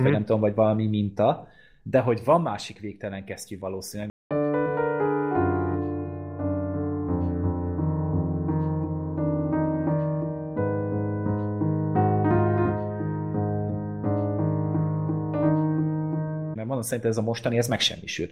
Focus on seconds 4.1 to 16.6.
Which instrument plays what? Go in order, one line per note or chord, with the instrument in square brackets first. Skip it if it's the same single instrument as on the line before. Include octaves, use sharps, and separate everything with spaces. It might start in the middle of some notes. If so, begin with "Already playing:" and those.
[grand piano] D3 D5
B4
D3
A#4
D3 G#4
F#4
F#2 F4
D3
D3
F#2 D4
D3
F2
F2
D#3
F2
D#3
D#3
D#3 D4
D#3 D#4
D#3 D5
D#3
G#2 B4
G#2
G#2
D#3
G#2 F#4
D#4
G#2 F4
F4
G#2 D#4
D#3
G#2
G#2
G#2 D4
D#3
D#3
D#3
D4
D#3 D#4
D#3
D#3